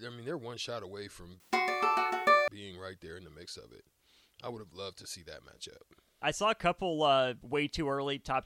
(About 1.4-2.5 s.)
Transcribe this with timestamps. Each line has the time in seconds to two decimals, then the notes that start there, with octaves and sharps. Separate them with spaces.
1.53 F#4 C6
1.68 D5
1.82 A4
1.97 F#4
2.12 F#4
2.27 D5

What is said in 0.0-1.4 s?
I mean, they're one shot away from